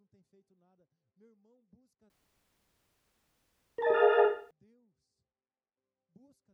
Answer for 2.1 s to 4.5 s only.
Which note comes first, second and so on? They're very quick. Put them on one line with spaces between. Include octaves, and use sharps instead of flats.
A#4 A5 D#5 G#4 F5